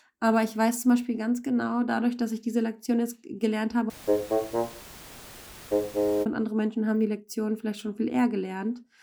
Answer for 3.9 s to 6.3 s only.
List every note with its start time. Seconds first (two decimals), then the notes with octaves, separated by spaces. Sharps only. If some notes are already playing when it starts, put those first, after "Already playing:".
4.07 G#2
4.31 A2
4.54 A#2
5.71 G#2
5.95 G#2